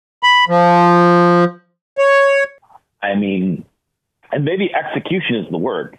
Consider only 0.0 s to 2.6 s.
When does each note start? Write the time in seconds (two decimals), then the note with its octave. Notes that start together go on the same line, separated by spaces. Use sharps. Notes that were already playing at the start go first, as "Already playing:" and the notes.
0.23 B5
0.49 F3
1.98 C#5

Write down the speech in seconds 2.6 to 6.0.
I mean, and maybe execution is the word.